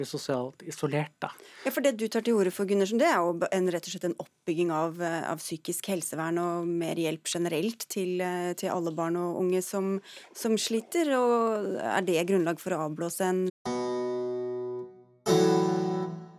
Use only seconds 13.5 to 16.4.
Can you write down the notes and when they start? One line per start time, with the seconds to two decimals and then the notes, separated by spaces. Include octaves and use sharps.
13.66 B2
15.26 A2 D3 E3 F#3 A3 A4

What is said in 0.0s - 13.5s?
blir sosialt isolert, da. Ja, for det du tar til orde for, Gundersen, det er jo en, rett og slett en oppbygging av, eh, av, psykisk helsevern og mer hjelp generelt til, eh, til alle barn og unge som, som sliter. Og er det grunnlag for å avblåse en